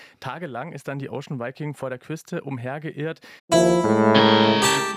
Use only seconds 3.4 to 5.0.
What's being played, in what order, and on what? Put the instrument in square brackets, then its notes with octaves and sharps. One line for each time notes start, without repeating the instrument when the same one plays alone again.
[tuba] D#2 [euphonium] F3 [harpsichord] E4
[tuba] A2 [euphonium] G#3
[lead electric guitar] C#3 A#4
[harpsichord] G4 A5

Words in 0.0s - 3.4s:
Tagelang ist dann die Ocean Viking vor der Küste umhergeirrt.